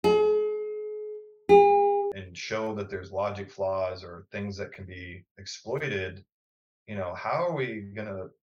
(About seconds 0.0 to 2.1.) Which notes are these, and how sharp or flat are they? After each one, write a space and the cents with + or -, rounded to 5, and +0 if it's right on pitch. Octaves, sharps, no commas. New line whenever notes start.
G#4 +40
G#4 -45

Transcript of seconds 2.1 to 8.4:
and show that there's logic flaws or things that can be exploited, you know, how are we going to